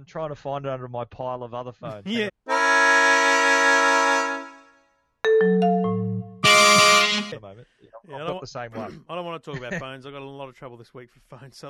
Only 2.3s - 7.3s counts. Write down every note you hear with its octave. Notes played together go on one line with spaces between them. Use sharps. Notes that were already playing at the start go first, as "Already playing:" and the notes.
C#4 E4 A#4
A4
F#3
F5
A2
G#3 F4 D#5 D6
G#3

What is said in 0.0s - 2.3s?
trying to find it under my pile of other phones. Yeah.